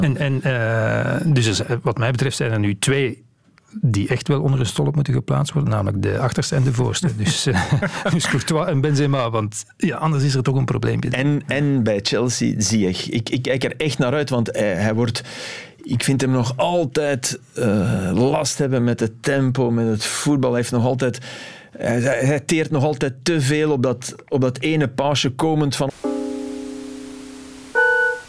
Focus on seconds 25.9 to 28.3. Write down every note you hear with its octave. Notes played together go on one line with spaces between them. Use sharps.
C4 D4 G#4
A#4 B4 A5 F#6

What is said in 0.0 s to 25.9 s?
En, en, eh, dus eh, wat mij betreft zijn er nu twee die echt wel onder een stolp moeten geplaatst worden, namelijk de achterste en de voorste. Dus, eh, dus Courtois en Benzema, want ja, anders is er toch een probleempje. En, en bij Chelsea zie ik, ik, ik kijk er echt naar uit, want hij, hij wordt... Ik vind hem nog altijd eh, last hebben met het tempo, met het voetbal. Hij heeft nog altijd... Hij, hij teert nog altijd te veel op dat, op dat ene paasje komend van